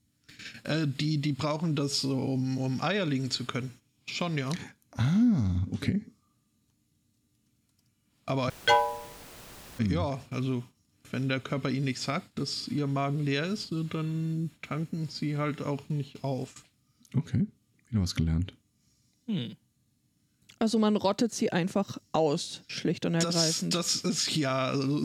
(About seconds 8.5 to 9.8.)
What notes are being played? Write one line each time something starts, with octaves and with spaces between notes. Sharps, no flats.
A#4 D5 G#5 B5